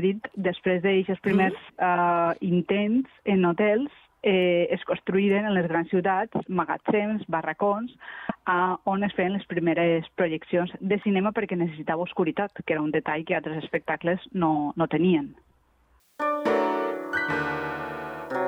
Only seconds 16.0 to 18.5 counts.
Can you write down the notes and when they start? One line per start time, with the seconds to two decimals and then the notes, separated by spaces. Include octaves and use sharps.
16.19 D4 D5
16.45 E3 F#3 A3 D4 A#4
17.13 F#6 G6 B6
17.28 D#2 D3
18.30 C3 F#3